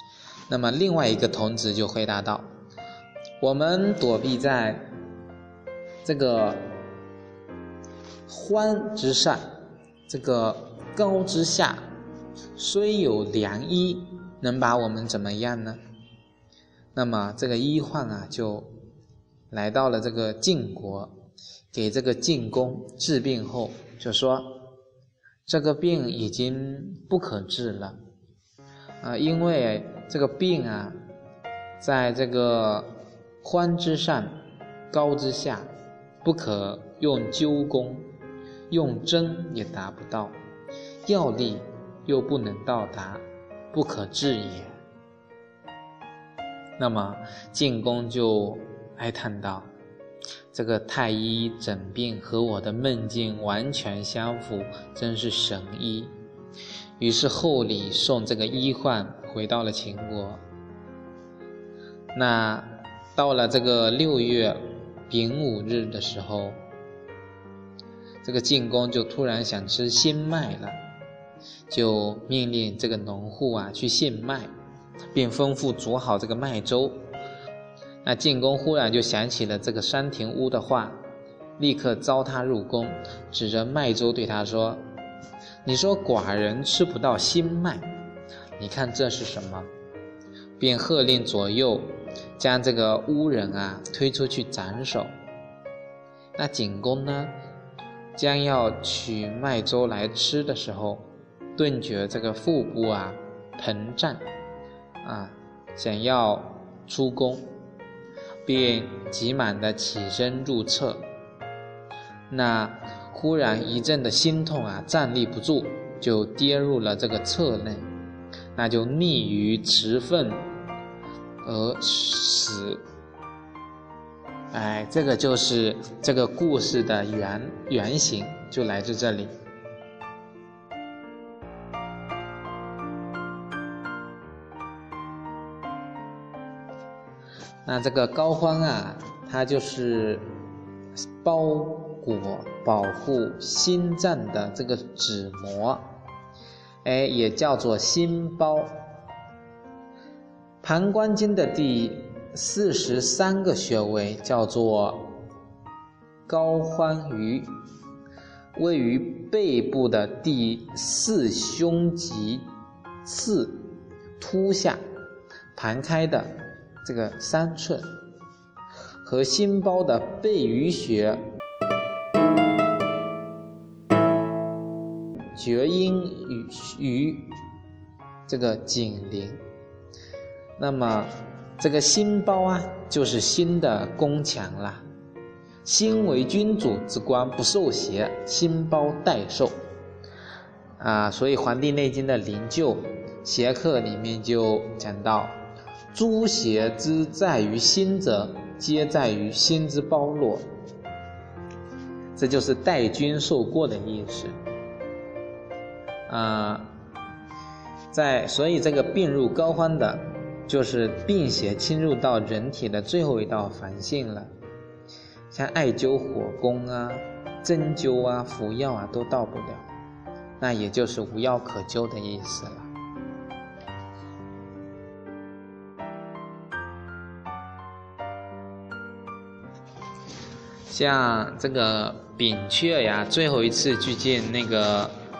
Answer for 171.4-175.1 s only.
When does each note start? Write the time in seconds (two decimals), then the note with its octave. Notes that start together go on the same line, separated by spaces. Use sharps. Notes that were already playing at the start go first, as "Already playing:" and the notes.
Already playing: D5
171.61 E5
171.70 D5
172.14 G#2 E3 A3 E5
172.37 F5
172.59 E5
172.80 D5
173.90 A2 E3 A3 E5